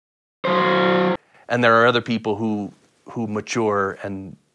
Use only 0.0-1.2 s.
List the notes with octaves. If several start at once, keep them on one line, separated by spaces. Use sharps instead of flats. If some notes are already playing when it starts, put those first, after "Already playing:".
F#3 C5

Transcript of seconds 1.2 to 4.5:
and there are other people who who mature and